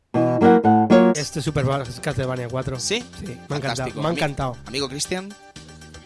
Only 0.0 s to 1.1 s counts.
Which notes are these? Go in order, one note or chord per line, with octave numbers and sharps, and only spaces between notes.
B2 E3
F#3 A#3 E4 F#4 F#5
A2 F#5
F#3 A#3 F4 C#5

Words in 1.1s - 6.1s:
Este es Super Castlevania 4. ¿Sí? Sí, me ha Fantástico. encantado. Me ha encantado. Amigo Cristian.